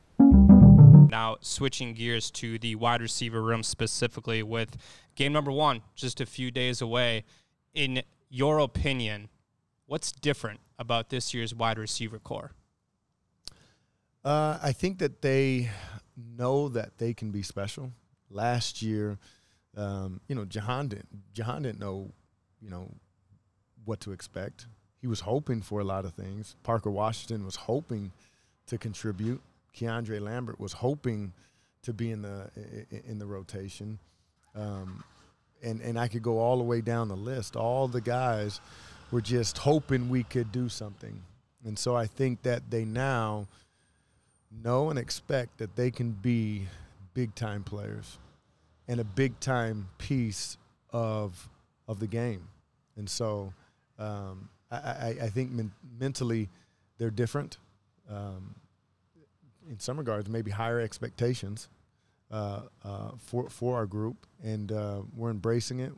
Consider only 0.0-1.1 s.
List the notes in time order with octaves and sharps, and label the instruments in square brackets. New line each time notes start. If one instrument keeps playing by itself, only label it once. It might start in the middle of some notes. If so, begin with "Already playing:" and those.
[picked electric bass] A#3 C#4
C#2 G3
D#2 G3 G#3 B3
C2 A#2 D#3 G3
A1 A#2 D3
D3 F#3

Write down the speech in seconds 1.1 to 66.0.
Now, switching gears to the wide receiver room specifically with game number one just a few days away. In your opinion, what's different about this year's wide receiver corps? Uh, I think that they know that they can be special. Last year, um, you know, Jahan didn't Jahan didn't know, you know, what to expect. He was hoping for a lot of things. Parker Washington was hoping to contribute. Keandre Lambert was hoping to be in the in the rotation. Um, and and I could go all the way down the list. All the guys were just hoping we could do something, and so I think that they now know and expect that they can be big time players and a big time piece of of the game, and so um, I, I, I, think men- mentally they're different. Um, in some regards, maybe higher expectations uh, uh, for for our group, and uh, we're embracing it.